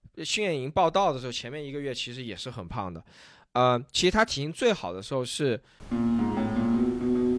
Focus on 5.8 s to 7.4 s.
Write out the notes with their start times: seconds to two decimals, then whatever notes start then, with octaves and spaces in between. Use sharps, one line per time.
5.91 A#2
6.19 G#2
6.37 A2
6.56 A#2
6.74 B2
7.01 B2
7.15 B2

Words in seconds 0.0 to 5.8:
训练营报道的时候，前面一个月其实也是很胖的。呃，其实他体型最好的时候是，